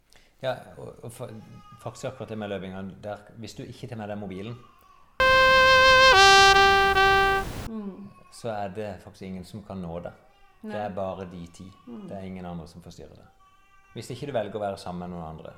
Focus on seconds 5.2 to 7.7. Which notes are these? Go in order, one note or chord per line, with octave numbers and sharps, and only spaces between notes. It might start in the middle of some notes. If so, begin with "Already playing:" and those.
Already playing: C5
G4
G4
G4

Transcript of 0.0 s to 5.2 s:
Ja, og, og fa- faktisk akkurat det med løpinga Hvis du ikke tar med deg mobilen,